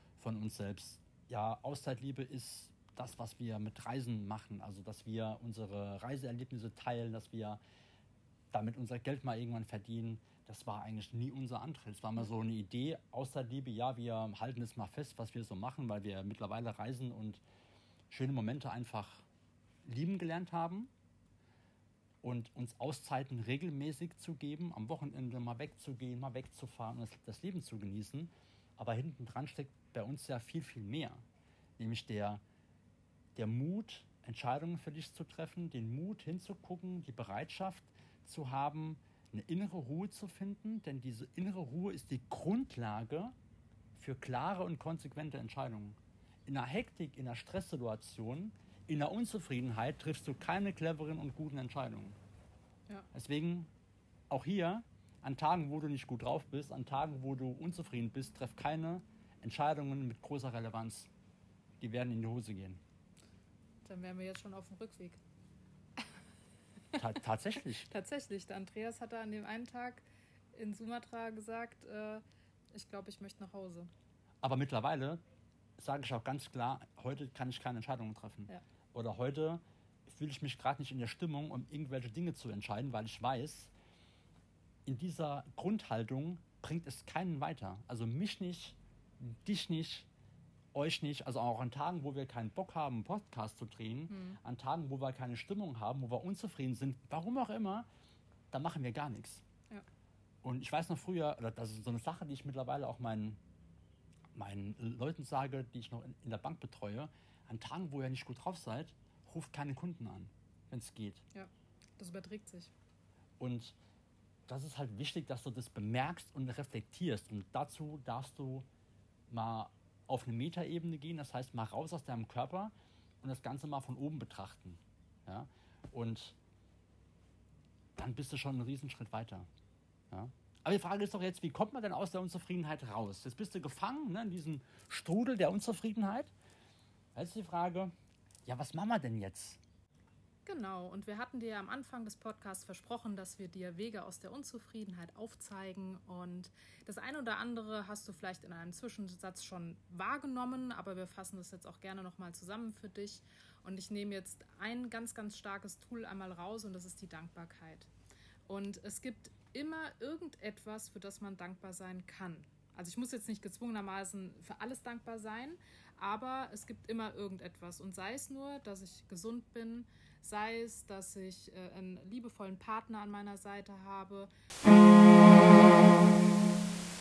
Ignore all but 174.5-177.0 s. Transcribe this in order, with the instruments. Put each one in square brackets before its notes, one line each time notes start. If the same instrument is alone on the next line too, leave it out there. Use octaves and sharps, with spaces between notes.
[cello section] F3 G#3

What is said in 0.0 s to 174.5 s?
von uns selbst, ja, Auszeitliebe ist das, was wir mit Reisen machen, also dass wir unsere Reiseerlebnisse teilen, dass wir damit unser Geld mal irgendwann verdienen. Das war eigentlich nie unser Antritt. Es war mal so eine Idee, Auszeitliebe, ja, wir halten es mal fest, was wir so machen, weil wir mittlerweile reisen und schöne Momente einfach lieben gelernt haben und uns Auszeiten regelmäßig zu geben, am Wochenende mal wegzugehen, mal wegzufahren und das Leben zu genießen. Aber hinten dran steckt bei uns ja viel, viel mehr. Nämlich der, der Mut, Entscheidungen für dich zu treffen, den Mut hinzugucken, die Bereitschaft zu haben, eine innere Ruhe zu finden, denn diese innere Ruhe ist die Grundlage für klare und konsequente Entscheidungen. In einer Hektik, in einer Stresssituation in der Unzufriedenheit triffst du keine cleveren und guten Entscheidungen. Ja. Deswegen auch hier, an Tagen, wo du nicht gut drauf bist, an Tagen, wo du unzufrieden bist, treff keine Entscheidungen mit großer Relevanz. Die werden in die Hose gehen. Dann wären wir jetzt schon auf dem Rückweg. Ta tatsächlich. tatsächlich. Der Andreas hatte an dem einen Tag in Sumatra gesagt, äh, ich glaube, ich möchte nach Hause. Aber mittlerweile sage ich auch ganz klar, heute kann ich keine Entscheidungen treffen. Ja oder heute fühle ich mich gerade nicht in der Stimmung, um irgendwelche Dinge zu entscheiden, weil ich weiß, in dieser Grundhaltung bringt es keinen weiter. Also mich nicht, dich nicht, euch nicht. Also auch an Tagen, wo wir keinen Bock haben, einen Podcast zu drehen, mhm. an Tagen, wo wir keine Stimmung haben, wo wir unzufrieden sind, warum auch immer, da machen wir gar nichts. Ja. Und ich weiß noch früher, das ist so eine Sache, die ich mittlerweile auch meinen, meinen Leuten sage, die ich noch in, in der Bank betreue, an Tagen, wo ihr nicht gut drauf seid, ruft keine Kunden an, wenn es geht. Ja, das überträgt sich. Und das ist halt wichtig, dass du das bemerkst und reflektierst. Und dazu darfst du mal auf eine Metaebene gehen, das heißt mal raus aus deinem Körper und das Ganze mal von oben betrachten. Ja? Und dann bist du schon einen Riesenschritt weiter. Ja? Aber die Frage ist doch jetzt, wie kommt man denn aus der Unzufriedenheit raus? Jetzt bist du gefangen ne, in diesem Strudel der Unzufriedenheit Ist die Frage, ja, was machen wir denn jetzt? Genau, und wir hatten dir am Anfang des Podcasts versprochen, dass wir dir Wege aus der Unzufriedenheit aufzeigen. Und das eine oder andere hast du vielleicht in einem Zwischensatz schon wahrgenommen, aber wir fassen das jetzt auch gerne nochmal zusammen für dich. Und ich nehme jetzt ein ganz, ganz starkes Tool einmal raus und das ist die Dankbarkeit. Und es gibt immer irgendetwas, für das man dankbar sein kann. Also ich muss jetzt nicht gezwungenermaßen für alles dankbar sein, aber es gibt immer irgendetwas. Und sei es nur, dass ich gesund bin, sei es, dass ich äh, einen liebevollen Partner an meiner Seite habe,